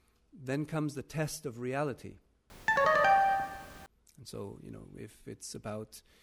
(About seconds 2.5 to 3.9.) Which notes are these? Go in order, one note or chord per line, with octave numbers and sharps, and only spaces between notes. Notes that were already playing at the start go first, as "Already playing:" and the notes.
A5
C#5
D#5
D5
G5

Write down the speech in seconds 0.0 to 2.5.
then comes the test of reality.